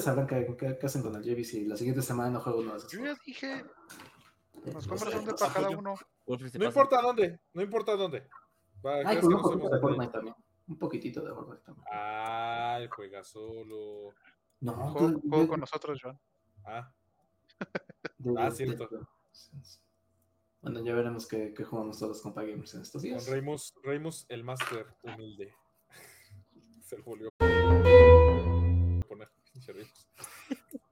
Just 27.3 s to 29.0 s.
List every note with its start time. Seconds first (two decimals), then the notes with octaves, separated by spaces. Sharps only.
27.41 F2 A#4
27.70 F2
27.85 B4
28.00 E2
28.28 F2